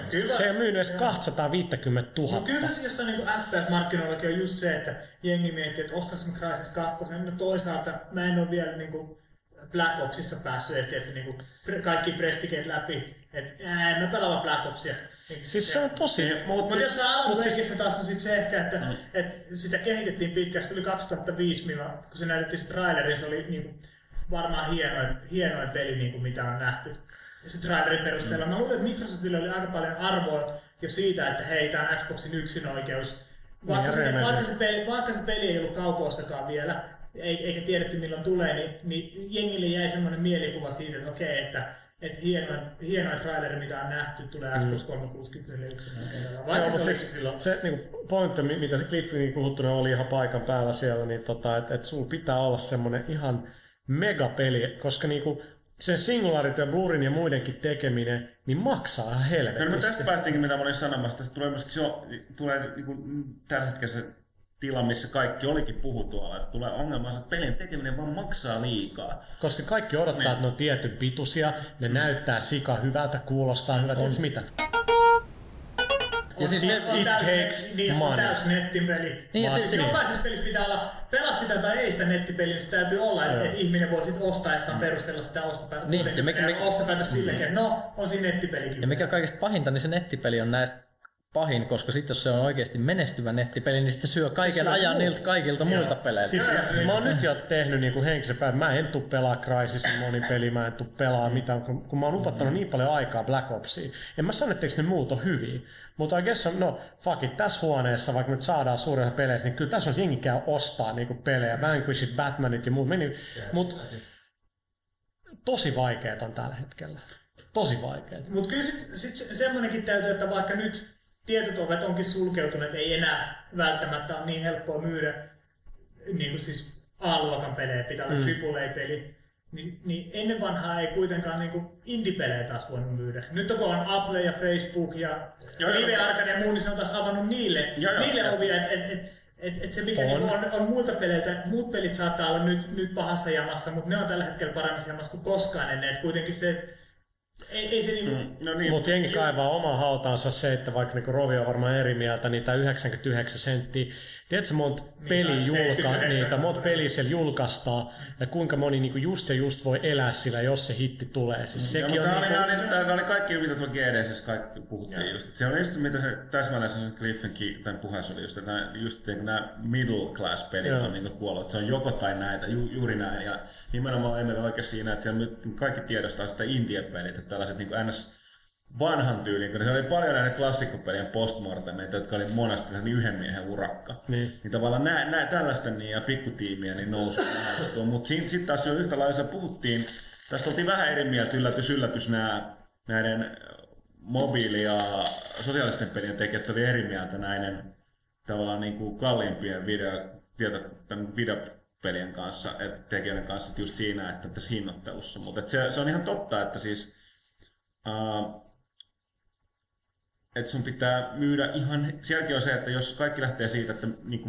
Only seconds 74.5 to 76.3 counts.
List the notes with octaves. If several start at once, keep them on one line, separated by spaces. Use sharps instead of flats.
D#4
A#4
A#4
B4
C#5
B4
A#4